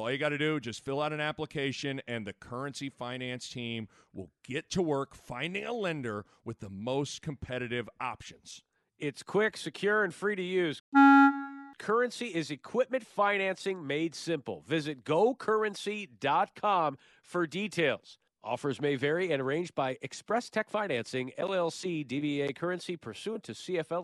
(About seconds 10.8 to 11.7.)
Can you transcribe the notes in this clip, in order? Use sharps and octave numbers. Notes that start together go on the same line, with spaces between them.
C#4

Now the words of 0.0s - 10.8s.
All you got to do is just fill out an application and the Currency Finance team will get to work finding a lender with the most competitive options. It's quick, secure, and free to use.